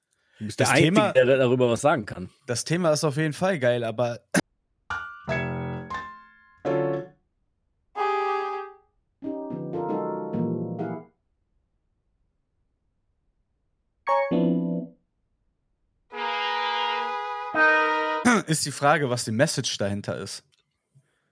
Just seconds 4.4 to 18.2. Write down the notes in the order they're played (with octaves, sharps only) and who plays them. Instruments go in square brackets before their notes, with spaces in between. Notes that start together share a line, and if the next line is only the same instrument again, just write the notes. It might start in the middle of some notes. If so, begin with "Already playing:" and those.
[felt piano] D6 F6 F#6
F1 E5 G#6 C#7
C6 A6
D3 F#3 C#4 F4 A4
[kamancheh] G4 G#4
[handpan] C#4 D#4 G4
D3 F3 B3
F4 A4 A#4 D5
F#3 G#3 D#4 F#4 A4 A#4
A#2 E3 F3 G3 A#3
E4 G4 G#4 F5 F#5
[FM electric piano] C#5 G#5 A#5 C#6 G#6 C#7
F3 B3 C4 D4 E4
[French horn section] A#3 [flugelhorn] G#4 [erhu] B4
[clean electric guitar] D#4 [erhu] A#4 [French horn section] B4 D#5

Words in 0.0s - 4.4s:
Du bist Das der Einzige, Thema- der darüber was sagen kann. Das Thema ist auf jeden Fall geil, aber